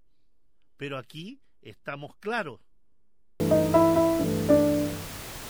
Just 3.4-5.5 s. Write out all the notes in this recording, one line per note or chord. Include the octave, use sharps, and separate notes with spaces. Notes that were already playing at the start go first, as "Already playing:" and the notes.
Already playing: G2 E3 A3
D#4 D#5
E4 E5
E4 E5
G2 E3 A3
D4 D5